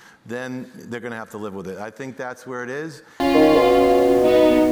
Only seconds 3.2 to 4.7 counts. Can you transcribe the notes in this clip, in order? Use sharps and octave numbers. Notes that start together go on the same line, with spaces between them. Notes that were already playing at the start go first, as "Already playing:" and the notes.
Already playing: C#4 F4
D#3
B2
B3 D#4